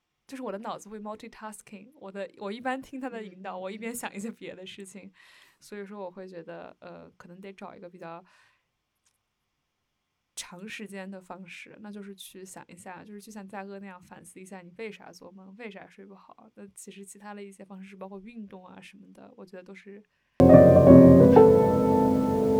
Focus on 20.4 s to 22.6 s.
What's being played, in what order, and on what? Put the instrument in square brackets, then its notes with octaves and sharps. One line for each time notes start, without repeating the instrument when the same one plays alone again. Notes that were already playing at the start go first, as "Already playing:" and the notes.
Already playing: [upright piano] F#1 F2 C3 F3 C5 C#5 F#5
D#5
F#1 D5
D5
F2 C3 F3 C#5
G#1 B4
A4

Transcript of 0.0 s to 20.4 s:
就是我的脑子会 multitasking，我的我一般听他的引导，我一边想一些别的事情，所以说我会觉得呃，可能得找一个比较长时间的方式，那就是去想一下，就是就像嘉哥那样反思一下你为啥做梦，为啥睡不好。那其实其他的一些方式，包括运动啊什么的，我觉得都是